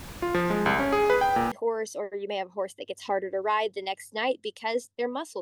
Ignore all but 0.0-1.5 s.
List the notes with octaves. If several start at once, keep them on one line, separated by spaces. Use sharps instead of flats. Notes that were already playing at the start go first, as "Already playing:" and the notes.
F4
F3
G#3
C2
C#4
G#4
B4
G5
A#2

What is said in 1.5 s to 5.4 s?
horse or you may have a horse that gets harder to ride the next night because they're muscle